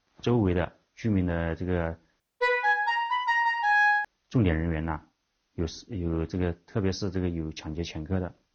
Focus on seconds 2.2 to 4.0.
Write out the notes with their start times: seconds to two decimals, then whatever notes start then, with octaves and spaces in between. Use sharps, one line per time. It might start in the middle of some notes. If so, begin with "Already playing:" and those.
2.41 B4
2.63 G#5
2.87 A#5
3.10 B5
3.27 A#5
3.45 A#5
3.62 G#5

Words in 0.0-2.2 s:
周围的居民的这个